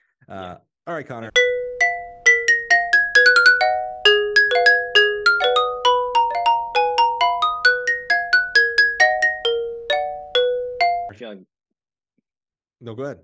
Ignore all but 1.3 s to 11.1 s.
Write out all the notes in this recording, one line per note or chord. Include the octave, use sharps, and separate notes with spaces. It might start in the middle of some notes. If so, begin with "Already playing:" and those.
B4 B6
F5 B6
A#4 B6
A#6
F5 A#6
G#6
B4 G#6
F#6
F6
F#6
D#5 F#5
G#4 G#6
G#6
B4 F5
G#6
G#4 G#6
F6
B4 D5 F#5
D#6
B4 B5
A#5
D5 F5
A#5
B4 G#5
A#5
F5 B5
D#6
B4 F#6
A#6
F5 G#6
F#6
A#4 G#6
G#6
D#5 F#5 A#6
A#6
A#4
D5 F#5
B4
F5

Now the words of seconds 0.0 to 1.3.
Uh, Yeah. all right, Connor.